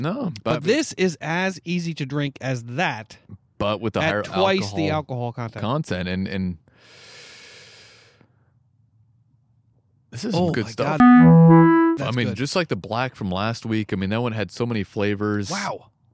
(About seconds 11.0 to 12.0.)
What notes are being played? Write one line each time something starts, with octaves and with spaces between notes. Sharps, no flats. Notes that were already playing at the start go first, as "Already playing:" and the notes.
Already playing: B3
E3
E4